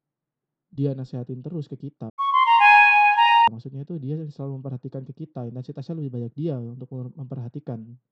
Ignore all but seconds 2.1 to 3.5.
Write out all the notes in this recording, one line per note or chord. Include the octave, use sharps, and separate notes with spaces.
C#6
C6
A#5
G#5
A#5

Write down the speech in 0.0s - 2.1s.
dia nasihatin terus ke kita.